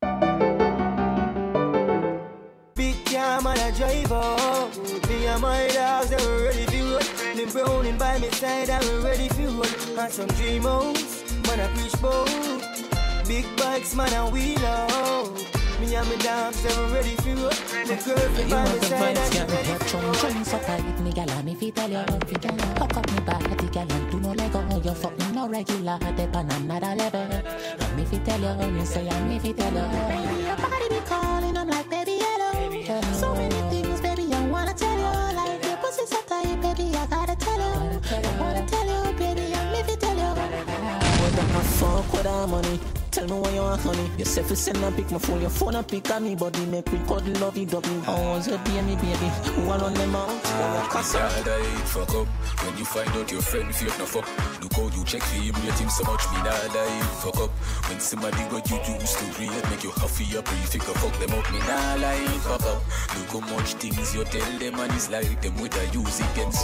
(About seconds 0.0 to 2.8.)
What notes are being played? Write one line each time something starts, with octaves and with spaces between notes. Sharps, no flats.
C2 D5 F#5
E3 D5 F#5
G3 A4 C5
C2 F#4 A4
C2 F#4
C2 G4
D2 F#4
G3
D3 B4 D5
G3 A4 C5
F#4 A4
E3
A4 C5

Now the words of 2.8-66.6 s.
Big car, man I drive out. Me and my dogs, they were ready for roll. Me browning by my side, and we ready for roll. And some dream house, man I preach bout. Big bikes, man I wheel out. Me and my dogs, they were ready for roll. My girlfriend by my side, she ready for roll. Chung so tight, me gal, me fi tell you, tell you. Hook up me body, gal, and do no lego. You fucking no regular, dep on another level. And me fi tell you, me say, and me fi tell you. Your body be calling, I'm like, baby, hello. So many things, baby, I wanna tell you. Like your pussy so tight, baby, I gotta tell you. I wanna tell you, baby, and me fi tell you. What the fuck with our money? Tell me why you want honey. You say fi send a pic, my phone, your phone a pic on me body, make we cuddle love up me. Oh, so be me baby, one on them out. Cause I die, fuck up When you find out your friend fake no fuck Look how you check him, rate him so much Me nah die, fuck up. When somebody what you used to read Make you happy you think fuck them up Me nah lie, fuck up. Look how much things you tell them And it's like them with a use against